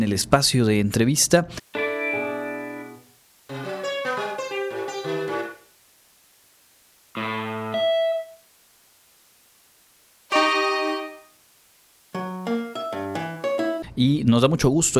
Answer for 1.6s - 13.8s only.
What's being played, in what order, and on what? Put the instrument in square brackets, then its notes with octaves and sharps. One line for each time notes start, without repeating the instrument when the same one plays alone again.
[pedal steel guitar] D4 E4 D5 [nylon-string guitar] A4
[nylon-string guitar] B2 G#4
[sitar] C3
F#3
C#5
B3
G3
C5
G4
A2
G4
D#3
A2
[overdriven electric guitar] A2
E5
[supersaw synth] D#4 G4 [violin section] D#5 [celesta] C#6 D7 F7
[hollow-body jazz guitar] F#3
A#3
E5
G2
E3
C#5
E4